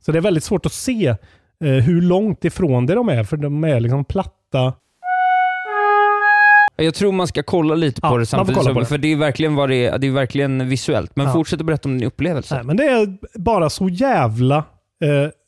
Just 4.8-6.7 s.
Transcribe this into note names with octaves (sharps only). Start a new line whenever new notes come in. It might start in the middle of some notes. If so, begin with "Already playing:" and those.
F#5
G#4
G#5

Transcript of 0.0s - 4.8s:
Så det är väldigt svårt att se eh, hur långt ifrån det de är, för de är liksom platta.